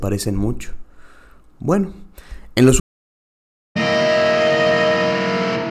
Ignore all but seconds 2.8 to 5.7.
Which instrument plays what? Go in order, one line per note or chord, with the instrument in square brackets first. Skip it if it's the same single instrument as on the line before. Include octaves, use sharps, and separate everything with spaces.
[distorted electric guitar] A#3 E4 [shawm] D#5